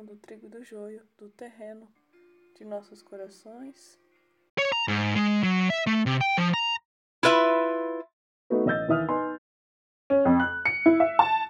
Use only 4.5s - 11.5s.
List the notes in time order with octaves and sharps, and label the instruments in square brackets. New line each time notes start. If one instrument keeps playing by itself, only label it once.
[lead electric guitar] C#5
A#5
G#2
G#3
F#3
E5
A3
C3
G5
F3
A#5
[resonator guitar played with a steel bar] E4 F4 B4 E5
[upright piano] A3 B3 D#4 F#4 B4
A1 D#5 E6 G6 A6
D#2 E3 E5 D#6 F6
D#4 B4 G#5 C6
[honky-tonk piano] C#4
F2
F#6
C#7
E4
E5
A5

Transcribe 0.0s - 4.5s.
do trigo do joio, do terreno de nossos corações